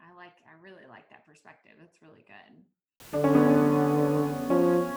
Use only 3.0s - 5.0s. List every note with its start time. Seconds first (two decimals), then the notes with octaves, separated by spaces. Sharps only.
3.13 D3 D4
3.24 C#4
3.35 B3
3.46 C#4
4.50 F3 C#4